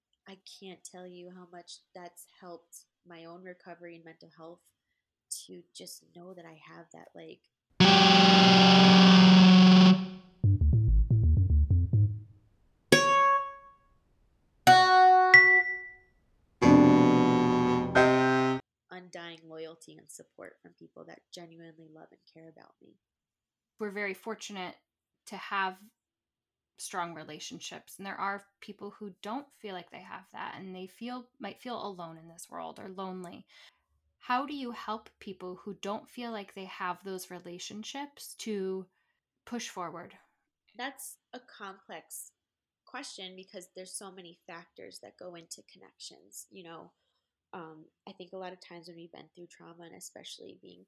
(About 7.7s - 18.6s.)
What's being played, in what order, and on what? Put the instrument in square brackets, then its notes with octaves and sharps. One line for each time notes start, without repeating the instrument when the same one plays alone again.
[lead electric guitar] F#3 G4
[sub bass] G2
D2
A2
G#1
A2
D#2
F#2
D2
F2
G#2
[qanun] C#5
[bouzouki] F#4
[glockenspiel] B6
[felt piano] F1 F2 D4 [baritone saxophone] B2
[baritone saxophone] C3 [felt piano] D#5 G6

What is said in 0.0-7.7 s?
I can't tell you how much that's helped my own recovery and mental health to just know that I have that like